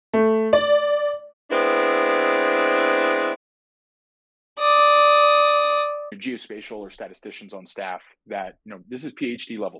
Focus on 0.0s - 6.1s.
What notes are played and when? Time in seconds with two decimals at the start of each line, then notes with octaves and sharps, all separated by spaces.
0.13 A3
0.53 D5
1.50 G#3 B3 C4 D4 E4
4.59 D5 D#6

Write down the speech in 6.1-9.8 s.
know geospatial or statisticians on staff that you know this is PhD level